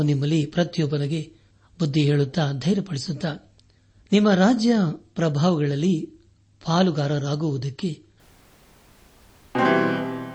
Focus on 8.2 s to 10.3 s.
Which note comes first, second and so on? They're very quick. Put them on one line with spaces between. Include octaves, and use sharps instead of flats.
B2 C4 G3 E3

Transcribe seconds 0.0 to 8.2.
ನಿಮ್ಮಲ್ಲಿ ಪ್ರತಿಯೊಬ್ಬನಿಗೆ ಬುದ್ಧಿ ಹೇಳುತ್ತಾ ಧೈರ್ಯಪಡಿಸುತ್ತಾ ನಿಮ್ಮ ರಾಜ್ಯ ಪ್ರಭಾವಗಳಲ್ಲಿ ಪಾಲುಗಾರರಾಗುವುದಕ್ಕೆ